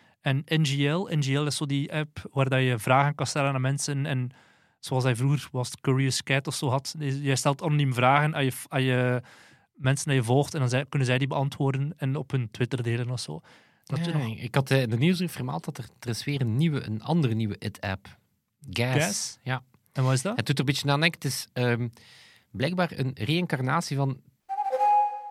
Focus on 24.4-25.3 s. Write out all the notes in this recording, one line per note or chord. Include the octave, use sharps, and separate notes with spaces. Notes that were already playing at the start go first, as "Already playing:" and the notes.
G5
G#5
G5
C5
G#5